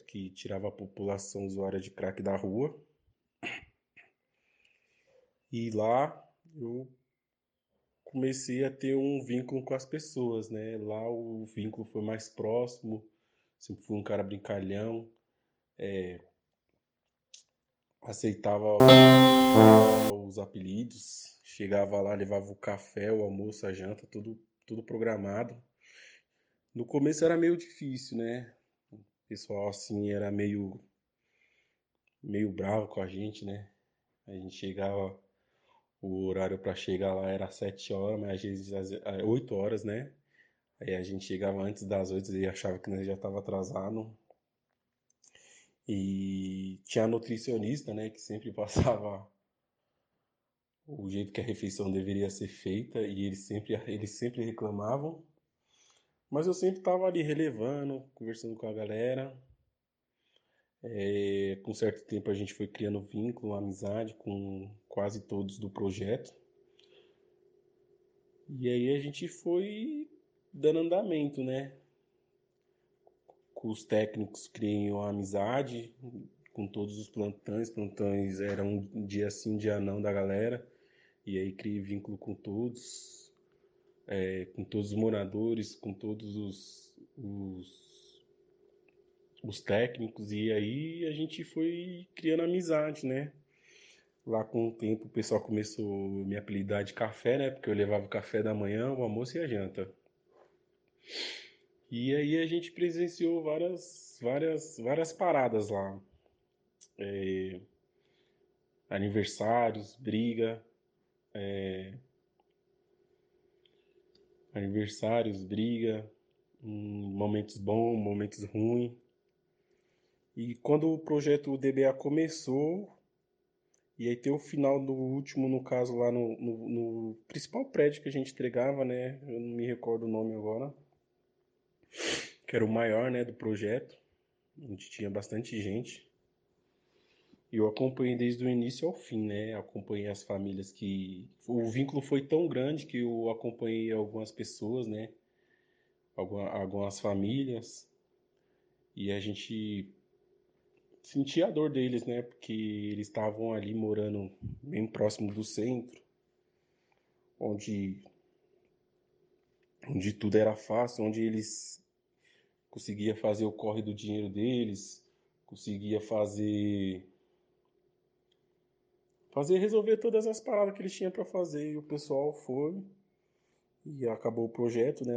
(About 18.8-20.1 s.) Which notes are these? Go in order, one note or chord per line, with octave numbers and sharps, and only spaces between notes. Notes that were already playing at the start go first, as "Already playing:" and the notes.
Already playing: C3
C4
A2